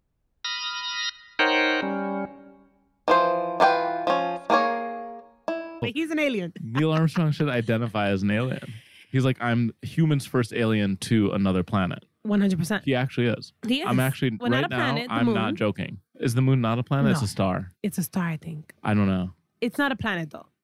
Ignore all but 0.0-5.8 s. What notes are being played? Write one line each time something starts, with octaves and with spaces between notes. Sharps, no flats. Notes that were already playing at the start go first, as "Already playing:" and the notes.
B5 D#6 F6 A#6
D#4 A#4 C5 C#5 F#5 G5
G3 C#4
E3 F3 C5
E3 F4 B4 G5
F3 C#4
A#3 G#4 A#4 C#5
E4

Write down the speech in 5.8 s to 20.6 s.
but he's an alien. Neil Armstrong should identify as an alien. He's like I'm human's first alien to another planet. One hundred percent. He actually is. He is. I'm actually Well, right not a planet, now. the I'm moon. not joking. Is the moon not a planet? It's a star. It's a star, I think. I don't know. It's not a planet though,